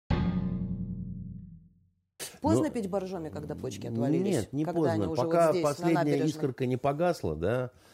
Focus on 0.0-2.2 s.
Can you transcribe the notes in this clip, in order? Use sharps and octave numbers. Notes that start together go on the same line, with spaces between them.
E1 F#2 F3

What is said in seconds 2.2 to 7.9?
Поздно Но... пить боржоми, когда почки отвалились? Нет, не когда поздно. Они уже Пока вот здесь, последняя искорка не погасла, да,